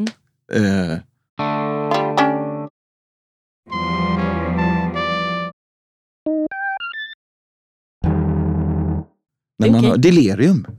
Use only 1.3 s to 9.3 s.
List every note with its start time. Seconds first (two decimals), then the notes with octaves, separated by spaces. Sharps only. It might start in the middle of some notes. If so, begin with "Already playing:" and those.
1.39 D3 A3
1.91 G3 F4
2.17 C#4 D4 G4
3.71 E2 F3 G3 C6
4.17 C#4
4.57 A5
4.95 D5
6.26 D#4
6.51 G5
6.80 F6
6.93 A6
8.04 E2 D#3 G3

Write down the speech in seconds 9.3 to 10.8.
när man okej. har, delirium.